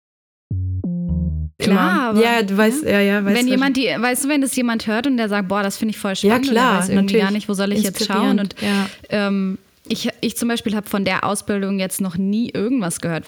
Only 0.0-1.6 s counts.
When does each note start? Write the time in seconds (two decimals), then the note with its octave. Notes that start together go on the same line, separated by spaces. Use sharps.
0.51 F#2
0.84 F3
1.09 D#2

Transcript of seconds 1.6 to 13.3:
immer. ja, du weißt, ja, ja, weißt Wenn jemand die, weißt du, wenn das jemand hört und der sagt, boah, das finde ich voll spannend, ja, klar, und weiß irgendwie gar nicht, wo soll ich jetzt schauen und ja. ähm, ich, ich zum Beispiel habe von der Ausbildung jetzt noch nie irgendwas gehört,